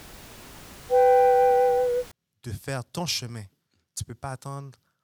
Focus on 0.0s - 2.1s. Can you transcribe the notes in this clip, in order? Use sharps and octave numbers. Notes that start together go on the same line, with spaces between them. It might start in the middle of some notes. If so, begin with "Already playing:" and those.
B4 G5